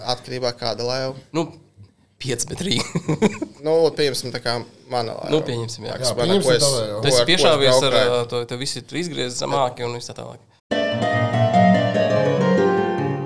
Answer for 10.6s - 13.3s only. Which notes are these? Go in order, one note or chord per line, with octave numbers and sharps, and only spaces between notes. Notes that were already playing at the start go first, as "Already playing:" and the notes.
A3 D5 E5
A#2
D#5 F5
A#2
A#2 E5 F#5
F#3 D#5 F5
A#2 D5 E5
A3 C#5 D#5
C5 D5
C#3
B4 C#5
F#3 A#4 C5
F#3 F4 G4
A3
C#3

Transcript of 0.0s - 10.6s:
atkarībā kāda laiva. Nu, 5 metrī. Nu, pieņemsim, tā kā mana laiva. Nu, pieņemsim, jā. Jā, manā, pieņemsim ko es- ko ar- es piešāvies ar braukāju. ā, to, tev visi tur izgriezti zemāki un viss tā tālāk.